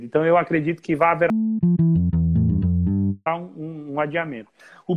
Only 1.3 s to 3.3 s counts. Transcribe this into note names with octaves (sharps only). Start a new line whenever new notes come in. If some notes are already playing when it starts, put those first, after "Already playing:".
Already playing: A3
F3
E3
F2
E2
A2
G2
F2
G2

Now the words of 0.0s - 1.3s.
Então, eu acredito que vai haver